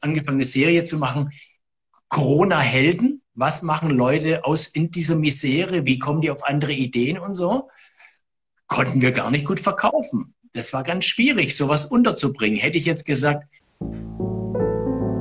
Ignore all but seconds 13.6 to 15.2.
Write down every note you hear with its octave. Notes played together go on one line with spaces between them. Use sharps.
A1
A2 F#3
B4
A1 A4
C4
A2 F#3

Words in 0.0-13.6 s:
angefangen, eine Serie zu machen. Corona-Helden. Was machen Leute aus in dieser Misere? Wie kommen die auf andere Ideen und so? Konnten wir gar nicht gut verkaufen. Das war ganz schwierig, sowas unterzubringen. Hätte ich jetzt gesagt,